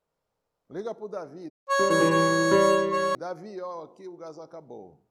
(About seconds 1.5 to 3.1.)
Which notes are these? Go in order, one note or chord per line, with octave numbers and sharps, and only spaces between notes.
C#5
G3
E3 C#5
E3
C#5
G3
C#5